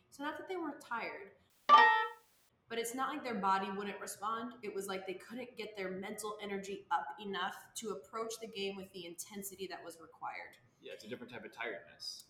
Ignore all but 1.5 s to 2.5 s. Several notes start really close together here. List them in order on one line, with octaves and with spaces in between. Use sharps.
D5 A4 A#4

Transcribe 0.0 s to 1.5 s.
So not that they weren't tired,